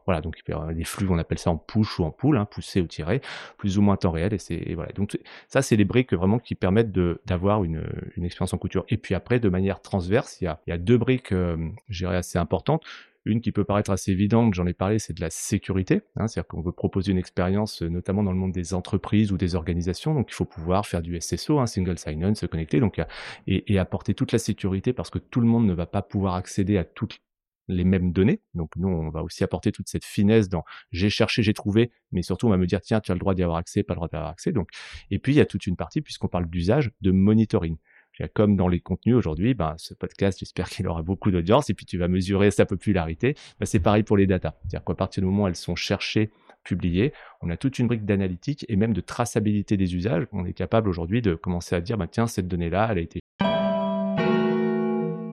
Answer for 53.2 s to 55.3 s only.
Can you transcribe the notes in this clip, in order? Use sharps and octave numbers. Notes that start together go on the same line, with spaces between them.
G3 E5
E3 A3 F#4 A#4